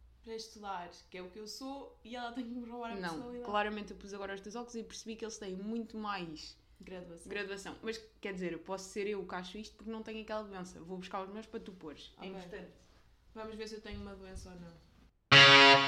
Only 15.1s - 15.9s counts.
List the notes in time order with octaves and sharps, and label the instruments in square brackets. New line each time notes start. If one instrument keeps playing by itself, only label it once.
[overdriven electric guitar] C#3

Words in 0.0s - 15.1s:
para estudar, que é o que eu sou, e ela tem que me roubar a Não, personalidade. claramente eu pus agora os teus óculos e percebi que eles têm muito mais Graduação. graduação. Mas quer dizer, eu posso ser eu que acho isto porque não tenho aquela doença. Vou buscar os meus para tu pôres. Ok. É importante. Vamos ver se eu tenho uma doença ou não.